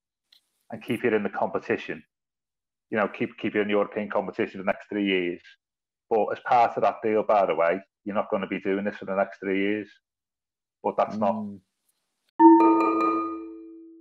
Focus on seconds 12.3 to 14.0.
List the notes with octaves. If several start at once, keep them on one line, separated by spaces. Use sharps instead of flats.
E4
A4
A4
A4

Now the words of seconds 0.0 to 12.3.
and keep it in the competition. You know, keep keep you in the European competition the next three years. But as part of that deal, by the way, you're not going to be doing this for the next three years. But that's mm. not